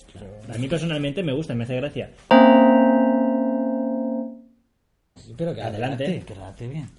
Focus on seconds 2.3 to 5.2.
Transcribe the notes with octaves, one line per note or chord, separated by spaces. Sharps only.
A#3 C4 C#4 C5 E5 A#5